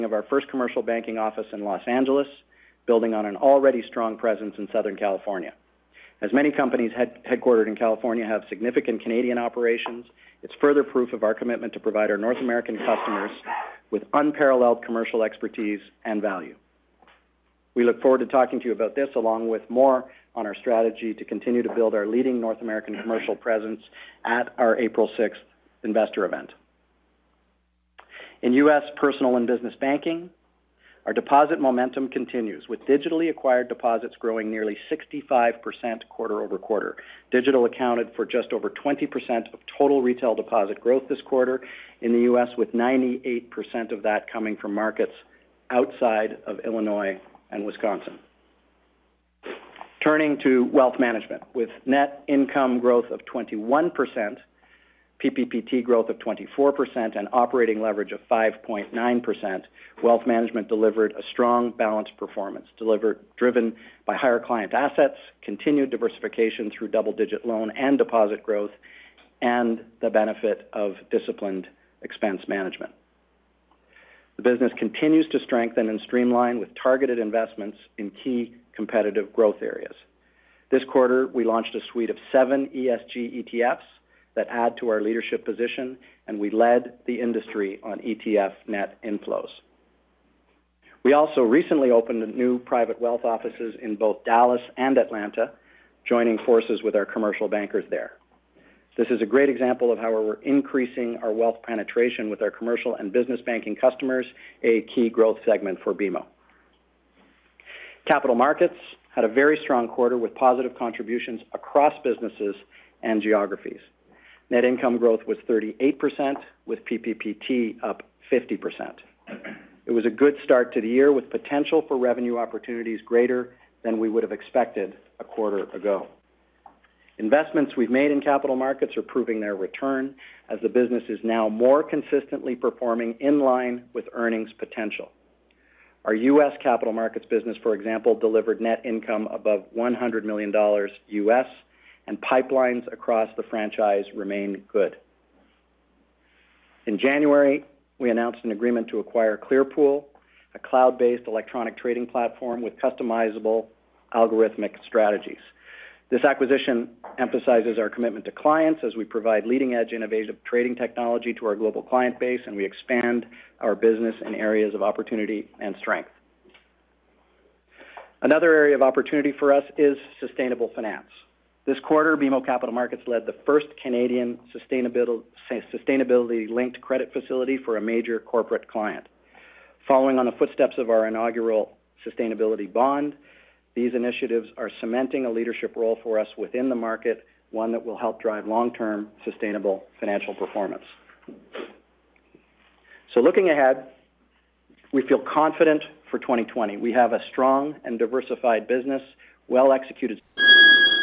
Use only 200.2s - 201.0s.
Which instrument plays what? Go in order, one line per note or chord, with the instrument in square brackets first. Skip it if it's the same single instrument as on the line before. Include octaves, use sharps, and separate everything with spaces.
[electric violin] G#6